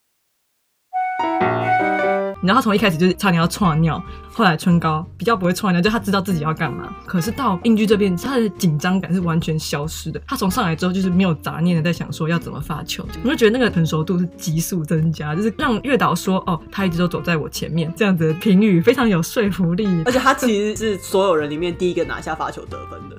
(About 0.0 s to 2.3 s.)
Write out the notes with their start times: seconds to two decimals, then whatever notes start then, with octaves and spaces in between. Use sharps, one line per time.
0.94 F#5
1.19 E4 A#5
1.40 A#1 F#4
1.61 F#5
1.79 G3 D#4
1.99 G3 D5